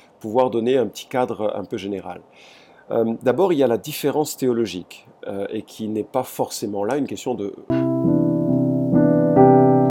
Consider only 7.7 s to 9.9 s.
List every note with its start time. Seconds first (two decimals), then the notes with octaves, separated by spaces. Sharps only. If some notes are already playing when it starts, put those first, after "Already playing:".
Already playing: C3 E4
8.04 E3 B3 D4
8.48 C3
8.92 E3 B3 D4
9.36 C3 G4